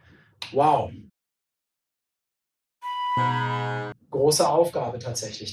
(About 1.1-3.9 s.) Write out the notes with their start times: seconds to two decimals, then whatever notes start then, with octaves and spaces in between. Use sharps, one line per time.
2.83 B5
3.17 G#2 B2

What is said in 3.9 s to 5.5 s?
große Aufgabe tatsächlich.